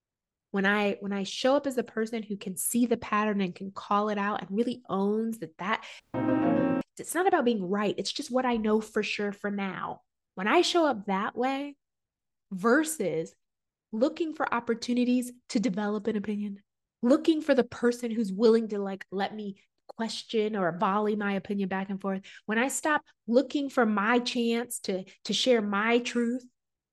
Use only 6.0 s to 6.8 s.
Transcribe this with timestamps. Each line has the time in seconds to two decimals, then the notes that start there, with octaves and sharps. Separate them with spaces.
6.14 A#2 C4 D#4
6.28 C4 D#4
6.42 F3 A#3 C#4
6.56 C4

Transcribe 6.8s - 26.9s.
it's not about being right it's just what i know for sure for now. When i show up that way versus looking for opportunities to develop an opinion looking for the person who's willing to like let me question or volley my opinion back and forth when i stop looking for my chance to to share my truth